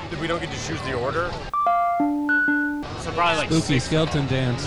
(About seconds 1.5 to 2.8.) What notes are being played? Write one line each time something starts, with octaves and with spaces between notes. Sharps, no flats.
D6
F5
D4
F#6
D4